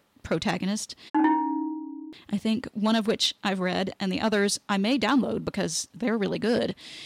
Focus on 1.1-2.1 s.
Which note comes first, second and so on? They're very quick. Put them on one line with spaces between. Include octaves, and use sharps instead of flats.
D#4 C#4 E4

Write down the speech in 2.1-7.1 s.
I think, one of which I've read, and the others I may download because they're really good.